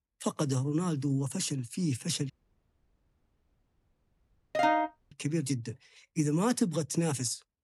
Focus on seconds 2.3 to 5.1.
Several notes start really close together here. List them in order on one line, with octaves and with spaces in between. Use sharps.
D#5 F5 D#4